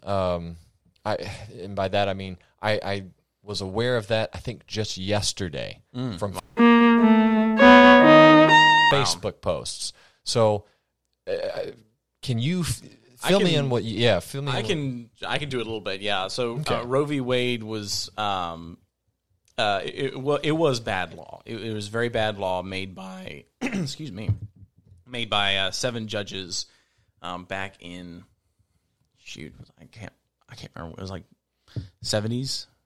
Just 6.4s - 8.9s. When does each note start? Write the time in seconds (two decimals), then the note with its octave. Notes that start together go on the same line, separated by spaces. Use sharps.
6.58 A#3
6.99 A3
7.58 B3 C#5
8.00 D#3 D#4
8.51 A#5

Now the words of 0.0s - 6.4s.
Um, I and by that I mean I, I was aware of that. I think just yesterday mm, from wow.